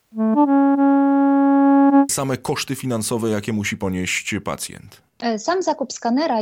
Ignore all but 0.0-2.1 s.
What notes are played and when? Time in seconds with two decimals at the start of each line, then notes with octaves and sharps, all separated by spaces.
0.15 A3
0.35 D4
0.46 C#4
0.77 C#4
1.91 C#4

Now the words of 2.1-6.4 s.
same koszty finansowe, jakie musi ponieść pacjent. E, sam zakup skanera